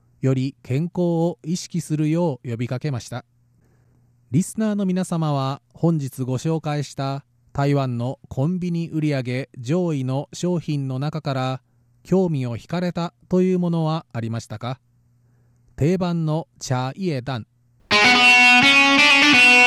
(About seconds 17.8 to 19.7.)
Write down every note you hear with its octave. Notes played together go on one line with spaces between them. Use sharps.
G#3
B3
B3
C#4
D4
C#4
D4
B3